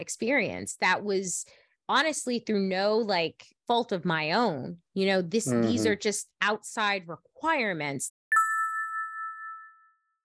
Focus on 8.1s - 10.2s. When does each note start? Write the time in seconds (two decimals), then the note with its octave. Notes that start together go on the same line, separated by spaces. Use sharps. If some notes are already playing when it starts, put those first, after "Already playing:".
8.32 E6 A6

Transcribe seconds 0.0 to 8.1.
experience that was honestly through no like fault of my own. You know, this these mm-hmm. are just outside requirements